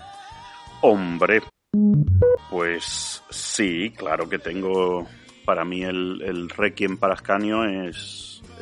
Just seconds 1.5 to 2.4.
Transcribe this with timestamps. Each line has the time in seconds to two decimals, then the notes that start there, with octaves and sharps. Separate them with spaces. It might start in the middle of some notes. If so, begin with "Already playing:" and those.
1.74 G#3
1.94 D3
2.08 F#2
2.22 B4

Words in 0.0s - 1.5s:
Hombre,